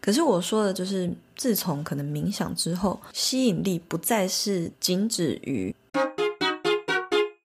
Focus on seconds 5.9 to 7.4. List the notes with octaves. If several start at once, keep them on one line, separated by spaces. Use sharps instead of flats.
C4 D#4
F4 G#4
D#4 F#4
F4 G#4
F#4 A#4
F4 G#4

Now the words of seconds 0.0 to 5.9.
可是我说的就是，自从可能冥想之后，吸引力不再是仅止于。